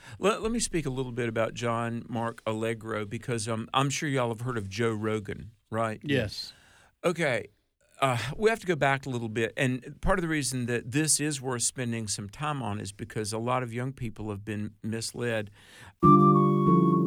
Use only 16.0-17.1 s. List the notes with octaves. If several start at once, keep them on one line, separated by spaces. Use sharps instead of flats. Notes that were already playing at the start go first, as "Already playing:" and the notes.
D3 G3 D4 F4 D6
D6
C#6
F3 C#4 E4 A4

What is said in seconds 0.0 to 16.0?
Let, let me speak a little bit about John Mark Allegro because um, I'm sure y'all have heard of Joe Rogan, right? Yes. Okay. Uh, we have to go back a little bit. And part of the reason that this is worth spending some time on is because a lot of young people have been misled.